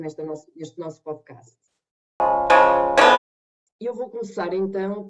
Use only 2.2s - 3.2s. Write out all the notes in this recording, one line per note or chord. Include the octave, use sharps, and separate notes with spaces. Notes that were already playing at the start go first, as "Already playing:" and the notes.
Already playing: C#3 F3 G#3
C#3 F3 G#3
D3 F3 G#3 B3 C#4